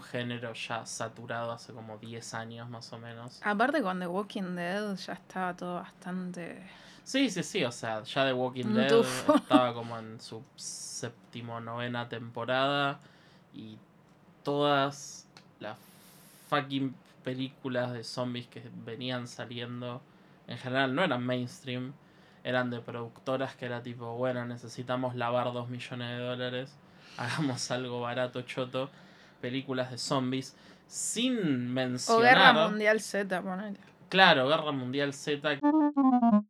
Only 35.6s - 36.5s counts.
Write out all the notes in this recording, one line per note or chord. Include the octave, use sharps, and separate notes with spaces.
D4
D#4
D4
C#4
C4
B3
A#3
G#3